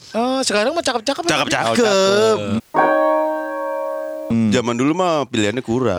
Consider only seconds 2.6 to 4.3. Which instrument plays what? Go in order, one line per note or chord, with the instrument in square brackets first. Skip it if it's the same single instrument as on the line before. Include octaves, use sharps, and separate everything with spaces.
[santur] D#4 C#5 G5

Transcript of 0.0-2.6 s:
Oh, sekarang mah cakep-cakep. Cakep-cakep.